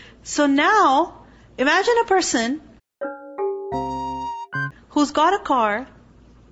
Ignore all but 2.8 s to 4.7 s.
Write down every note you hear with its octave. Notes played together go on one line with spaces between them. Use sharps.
D4 B4 C#5
G4 A4 G#5
C#2 C4 F5 A#5
C#3 C6 F#6 G6